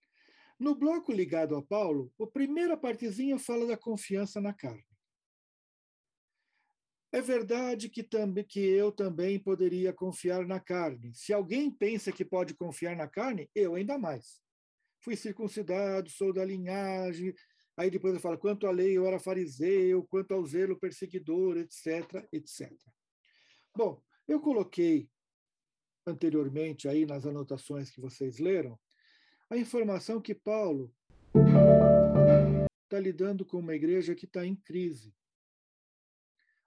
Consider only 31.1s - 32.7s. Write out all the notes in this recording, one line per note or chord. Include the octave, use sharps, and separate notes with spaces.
D2 D3 F#3 A3 A4
D5
E5
D5
D2 D3 G3 D5